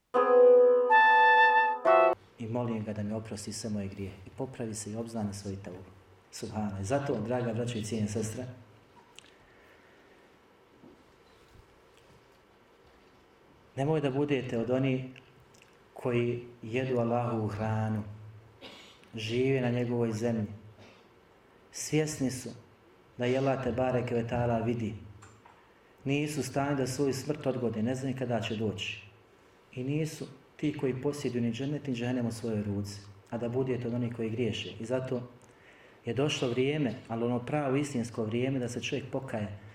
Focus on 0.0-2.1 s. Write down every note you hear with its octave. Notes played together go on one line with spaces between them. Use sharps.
B3 C4 G#4
A5
F3 F#4 E5 E6